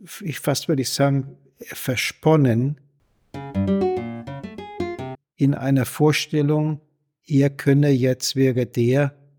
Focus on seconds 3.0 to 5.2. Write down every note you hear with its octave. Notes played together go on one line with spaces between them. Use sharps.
C#3
G2
G3
F#4
A#2
C#3
A3
G#4
F4
C3